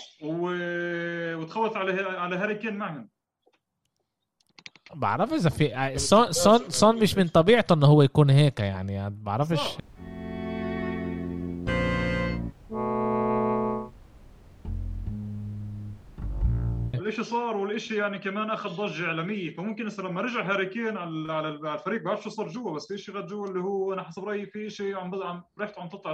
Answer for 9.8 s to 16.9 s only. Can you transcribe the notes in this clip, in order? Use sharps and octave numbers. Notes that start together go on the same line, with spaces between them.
F2 A3 F#4
A#1 C#3 F3 B4 C5
B2 A3
F1 C3
G#2
G1 C2
A#1 A2